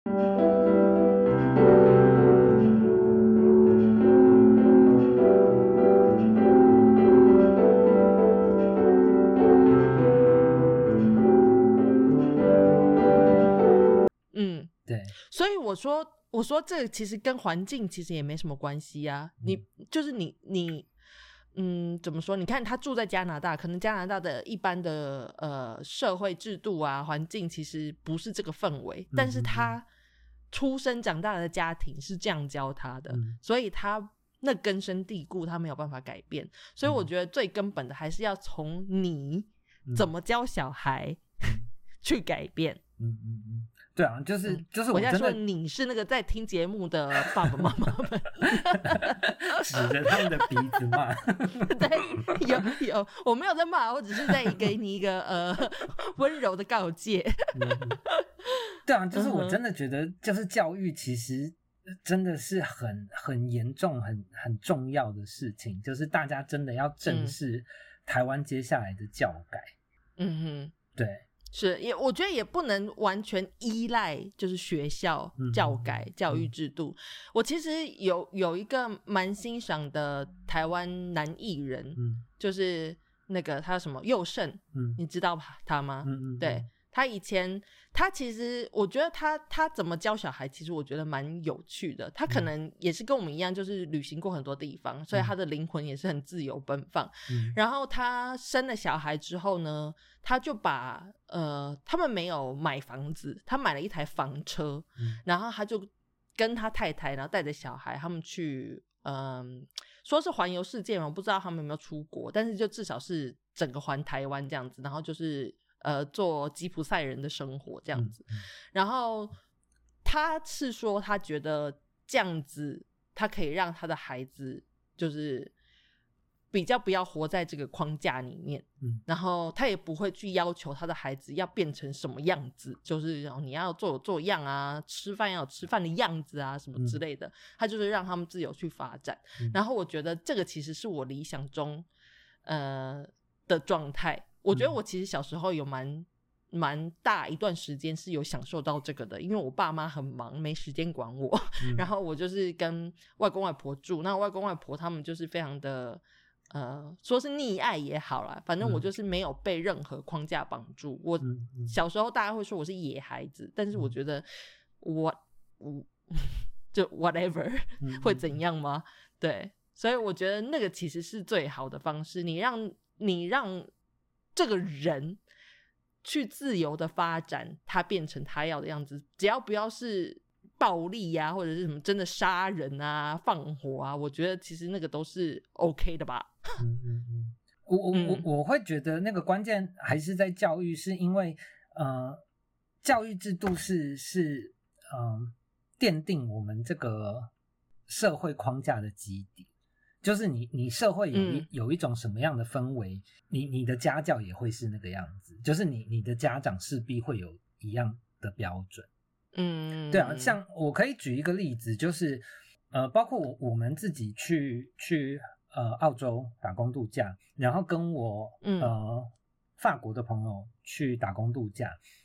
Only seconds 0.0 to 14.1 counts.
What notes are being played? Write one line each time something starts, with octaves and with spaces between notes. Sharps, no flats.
G3
B3 E4
G3
B3 E4
C3
G3 B3 F#4 A4
C3
G3 B3 F#4 A4
A2
F#3 A3
A2
F#3 A3
A2
F#3 C4
A2
F#3 C4
B2
G3 B3 E4 G4
B2
G3 B3 E4 G4
A2
F#3 C4 G4
A2
F#3 C4 G4
G3
B3 E4 A4
G3
B3 E4 A4
G3
C4 F#4 A4
G3
C4 F#4 A4
C3
E3 B3
C3
E3 B3
A2
F#3 C4 G4
A2
F#3 C4 G4
D3
G3 B3 D4 G4
D3
G3 B3 D4 G4
G3
B3 F#4 A4
G3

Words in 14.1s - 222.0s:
嗯，对。所以我说，我说这其实跟环境其实也没什么关系啊。你就是你你，嗯，怎么说？你看他住在加拿大，可能加拿大的一般的呃社会制度啊环境其实不是这个氛围，但是他出生长大的家庭是这样教他的，嗯所以他。那根深蒂固，他没有办法改变，所以我觉得最根本的还是要从你嗯怎么教小孩去改变。嗯嗯嗯，对啊，就是就是我在说你是那个在听节目的爸爸妈妈们，指着他们的鼻子骂。对，有有，我没有在骂，我只是在给你一个呃温柔的告诫。嗯对啊，就是我真的觉得，就是教育其实真的是很很严重、很很重要的事情，就是大家真的要正嗯视台湾接下来的教改。嗯哼。对，是，也我觉得也不能完全依赖就是学校嗯教改、教育制度。我其实有有一个蛮欣赏的台湾男艺人，嗯。就是那个他什么佑胜，嗯。你知道他吗？嗯嗯，对他以前，他其实我觉得他他怎么教小孩，其实我觉得蛮有趣的。他可能也是跟我们一样，就是旅行过很多地方，所以他的灵魂也是很自由奔放。嗯然后他生了小孩之后呢，他就把呃，他们没有买房子，他买了一台房车，嗯然后他就跟他太太，然后带着小孩，他们去嗯、说是环游世界嘛，我不知道他们有没有出国，但是就至少是整个环台湾这样子，然后就是呃做吉普赛人的生活这样子。嗯然后他是说，他觉得这样子，他可以让他的孩子就是比较不要活在这个框架里面，嗯然后他也不会去要求他的孩子要变成什么样子，就是哦你要做有做样啊，吃饭要有吃饭的样子啊，什么之类的，他就是让他们自由去发展。嗯然后我觉得这个其实是我理想中呃的状态。我觉得我其实小时候有蛮蛮大一段时间是有享受到这个的，因为我爸妈很忙，没时间管我，嗯 然后我就是跟外公外婆住，那外公外婆他们就是非常的。呃，说是溺爱也好啦，反正我嗯就是没有被任何框架绑住。我小时候大家会说我是野孩子，但是我觉得我我 就 whatever 嗯会怎样吗？对，所以我觉得那个其实是最好的方式。你让你让这个人去自由的发展，他变成他要的样子，只要不要是 暴力呀、或者是什么真的杀人啊、放火啊，我觉得其实那个都是 OK 的吧。我我我我会觉得那个关键还是在教育，是因为呃，教育制度是是嗯、奠定我们这个社会框架的基底。就是你，你社会有一、嗯有一种什么样的氛围，你你的家教也会是那个样子。就是你你的家长势必会有一样的标准。嗯，对啊，像我可以举一个例子，就是呃，包括我我们自己去去呃澳洲打工度假，然后跟我嗯呃法国的朋友去打工度假，